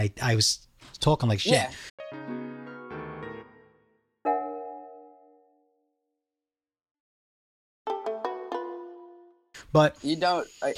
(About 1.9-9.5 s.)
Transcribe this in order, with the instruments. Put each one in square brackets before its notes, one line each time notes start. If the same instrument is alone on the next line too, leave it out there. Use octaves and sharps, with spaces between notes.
[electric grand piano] C#5 D#5
C#3 D#4
[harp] B3 F#4 G#4
B4 C#6 F6
[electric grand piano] D2 D#3 [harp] G4 A4 B4
[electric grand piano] A2 A#4 A#6
[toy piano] D4 A#4 C#5 E5 F#5 G#5
[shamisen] G4 A4
A3
F#4 B4
F4 B4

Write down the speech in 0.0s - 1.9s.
I I was talking like shit, Yeah.